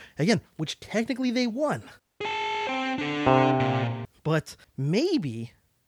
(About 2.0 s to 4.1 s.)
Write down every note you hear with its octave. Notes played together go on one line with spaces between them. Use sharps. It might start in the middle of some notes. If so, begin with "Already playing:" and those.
G#4 A5
C4 C5
D4 A4
C3
A#2